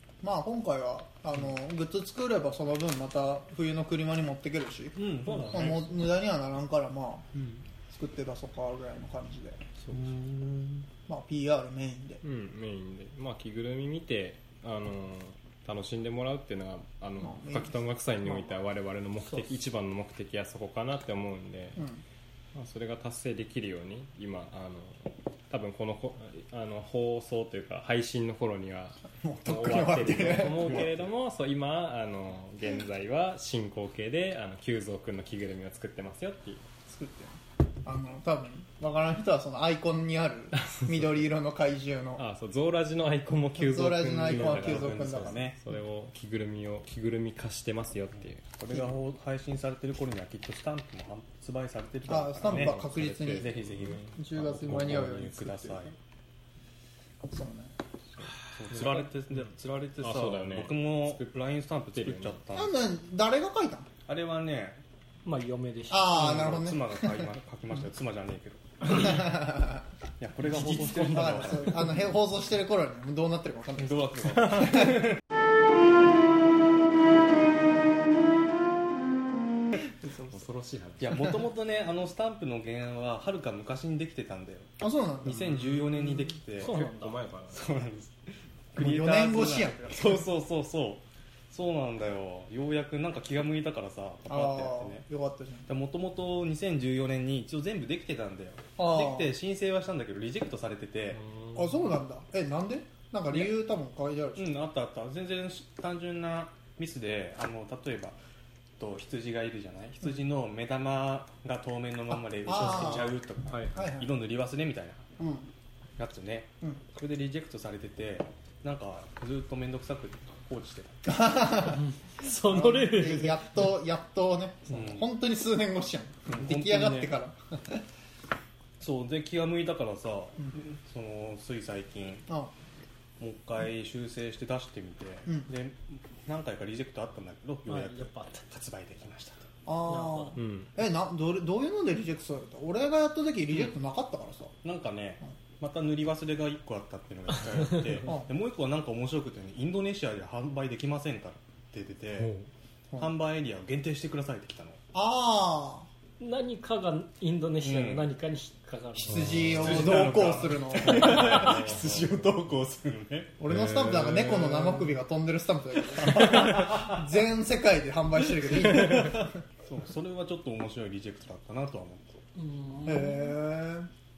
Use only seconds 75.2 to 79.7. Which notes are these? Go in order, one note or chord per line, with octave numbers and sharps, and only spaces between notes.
A4
F4
E4
E4
D#4
E4
F4
C4
A#3